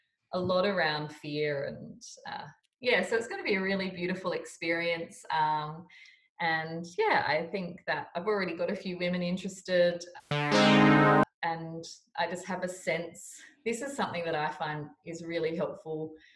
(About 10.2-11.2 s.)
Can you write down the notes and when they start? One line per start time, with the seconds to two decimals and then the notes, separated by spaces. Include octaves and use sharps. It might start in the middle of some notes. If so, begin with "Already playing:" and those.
10.31 D3
10.51 G#3 C4 D#4